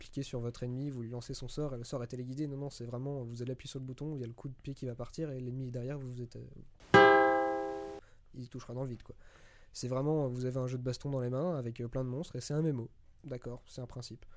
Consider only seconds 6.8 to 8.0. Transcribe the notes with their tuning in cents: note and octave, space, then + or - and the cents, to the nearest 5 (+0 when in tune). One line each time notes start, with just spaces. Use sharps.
E4 -15 G4 +40 C5 +0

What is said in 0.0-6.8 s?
cliquez sur votre ennemi, vous lui lancez son sort et le sort est téléguidé. Non, non, c'est vraiment, vous allez appuyer sur le bouton, il y a le coup de pied qui va partir et l'ennemi est derrière, vous, vous êtes, euh,